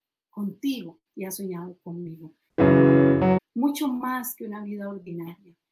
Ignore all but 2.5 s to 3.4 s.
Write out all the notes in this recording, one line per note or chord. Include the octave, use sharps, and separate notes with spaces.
F#2 C#3 E3
F#3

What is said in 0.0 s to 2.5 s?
contigo y ha soñado conmigo.